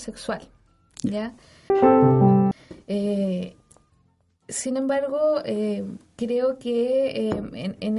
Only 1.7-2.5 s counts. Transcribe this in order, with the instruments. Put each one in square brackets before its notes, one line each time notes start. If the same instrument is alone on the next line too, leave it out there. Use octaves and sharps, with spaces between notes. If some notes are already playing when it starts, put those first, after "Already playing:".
Already playing: [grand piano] G4
[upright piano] C4 [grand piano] A4
[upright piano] C3
G3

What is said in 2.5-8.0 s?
Eh, sin embargo, eh, creo que en,